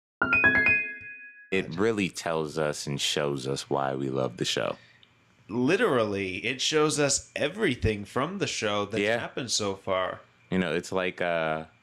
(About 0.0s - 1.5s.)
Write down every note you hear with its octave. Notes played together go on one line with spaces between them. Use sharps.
F6
D#7
G#6
C7
D#7